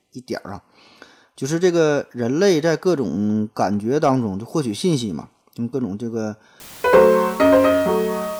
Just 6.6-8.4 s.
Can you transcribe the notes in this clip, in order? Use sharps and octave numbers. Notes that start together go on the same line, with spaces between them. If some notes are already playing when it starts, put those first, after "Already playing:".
B4
F#3 A3 C5
F#2 D#5
C5
D#5
F#3 A3